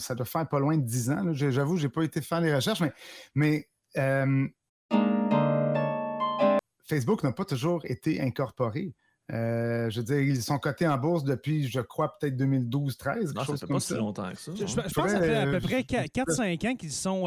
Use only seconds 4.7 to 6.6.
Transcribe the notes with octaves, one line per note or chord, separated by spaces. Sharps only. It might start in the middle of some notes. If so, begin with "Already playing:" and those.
G#3 A#3 D4 D#4
D3 A#3 C5 D#5
C#5 A5
C6
G#3 C4 D4 D5 E5 G#5